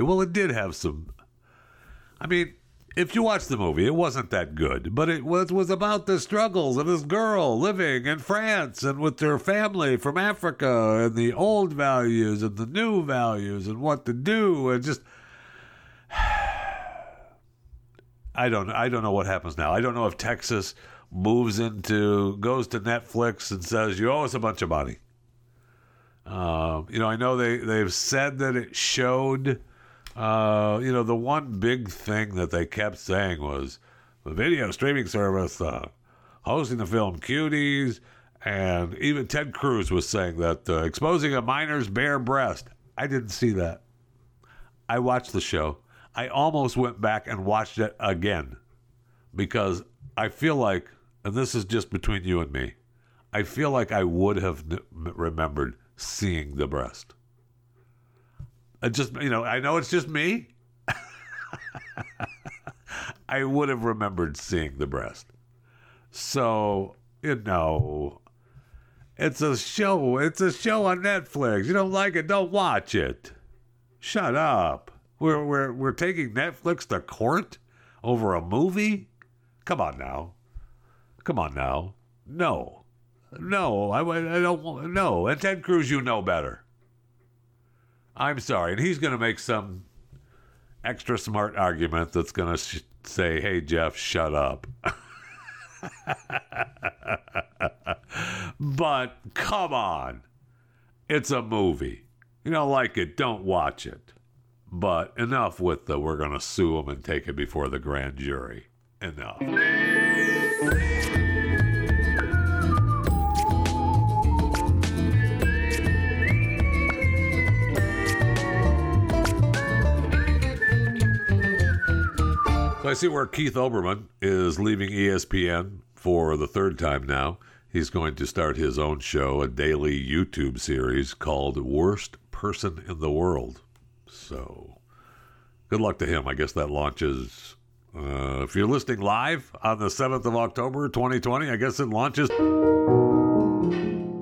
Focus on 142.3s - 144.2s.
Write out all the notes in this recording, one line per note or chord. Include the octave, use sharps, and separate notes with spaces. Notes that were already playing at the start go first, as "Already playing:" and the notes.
Already playing: A#4
D#4
A#4
B2
D#4
G#3
F3
G#3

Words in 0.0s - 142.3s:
Well, it did have some. I mean, if you watch the movie, it wasn't that good, but it was was about the struggles of this girl living in France and with her family from Africa and the old values and the new values and what to do and just I don't I don't know what happens now. I don't know if Texas moves into goes to Netflix and says you owe us a bunch of money. Um, you know, I know they they've said that it showed uh, you know, the one big thing that they kept saying was the video streaming service uh, hosting the film Cuties, and even Ted Cruz was saying that uh, exposing a minor's bare breast. I didn't see that. I watched the show. I almost went back and watched it again because I feel like, and this is just between you and me, I feel like I would have n- remembered seeing the breast. I just you know, I know it's just me. I would have remembered seeing the breast. So, you know, it's a show. It's a show on Netflix. You don't like it, don't watch it. Shut up. We're we're we're taking Netflix to court over a movie? Come on now. Come on now. No. No, I, I don't no. And Ted Cruz, you know better. I'm sorry. And he's going to make some extra smart argument that's going to sh- say, hey, Jeff, shut up. but come on. It's a movie. You don't like it, don't watch it. But enough with the we're going to sue them and take it before the grand jury. Enough. So I see where Keith Olbermann is leaving ESPN for the third time now. He's going to start his own show, a daily YouTube series called Worst Person in the World. So good luck to him. I guess that launches. Uh, if you're listening live on the 7th of October, 2020, I guess it launches